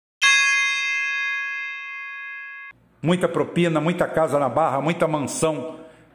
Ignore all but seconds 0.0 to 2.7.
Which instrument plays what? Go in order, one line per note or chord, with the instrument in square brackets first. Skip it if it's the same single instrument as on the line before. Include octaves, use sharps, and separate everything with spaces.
[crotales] C#6 G#6 C7 D#7 E7 G7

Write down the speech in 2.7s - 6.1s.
muita propina, muita casa na Barra, muita mansão